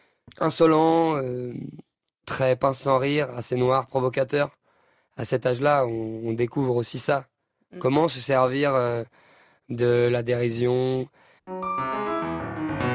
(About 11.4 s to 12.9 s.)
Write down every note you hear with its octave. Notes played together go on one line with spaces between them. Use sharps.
F#3
D6
C3
G#3
E4
E2
D1
D#3
G1
B2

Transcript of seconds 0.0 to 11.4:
insolent, euh, très pince sans rire, assez noir, provocateur. À cet âge-là, on, on découvre aussi ça. Mm. Comment se servir euh, de la dérision,